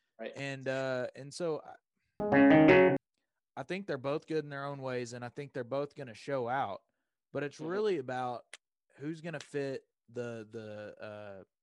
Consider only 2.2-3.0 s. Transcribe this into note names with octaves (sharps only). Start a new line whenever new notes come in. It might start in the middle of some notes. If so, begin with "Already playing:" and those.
Already playing: G#3
C#3 C#4
D#3 C#4
C#3 F#3 F#4